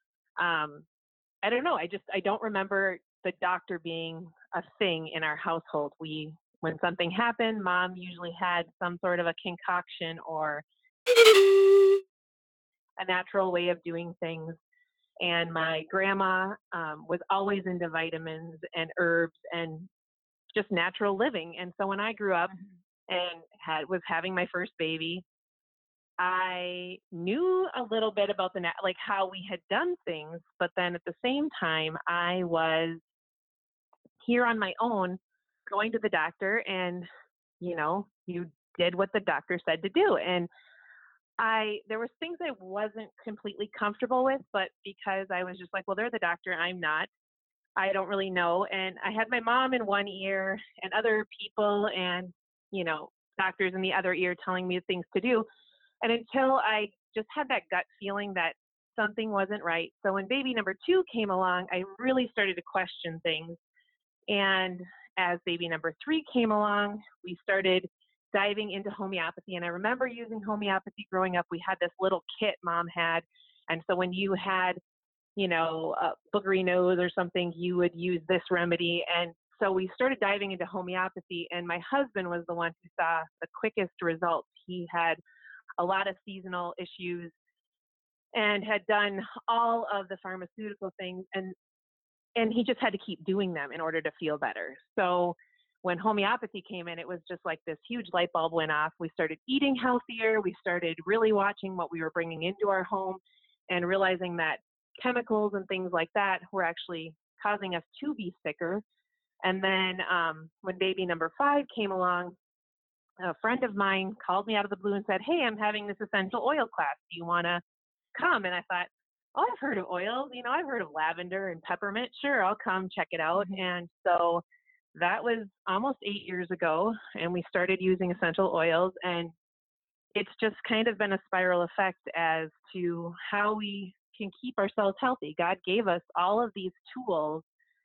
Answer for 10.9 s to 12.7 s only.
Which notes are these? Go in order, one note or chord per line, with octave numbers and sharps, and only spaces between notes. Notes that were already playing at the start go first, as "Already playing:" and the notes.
B4
A#4
A4
G4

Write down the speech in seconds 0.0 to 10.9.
um, I don't know. I just, I don't remember the doctor being a thing in our household. We, when something happened, mom usually had some sort of a concoction or